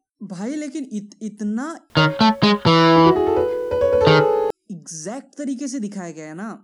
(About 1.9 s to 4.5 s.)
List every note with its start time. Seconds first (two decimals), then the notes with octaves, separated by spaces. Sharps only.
1.97 D#3 C#5
2.21 A3
2.43 G#3
2.66 E3
2.96 E4
3.05 F#4
3.16 G#4
3.26 A4
3.36 B4
3.71 B4
3.81 C#5
3.93 B4
4.01 A4
4.07 D#3 G#4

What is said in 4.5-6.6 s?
एग्जैक्ट तरीके से दिखाया गया है ना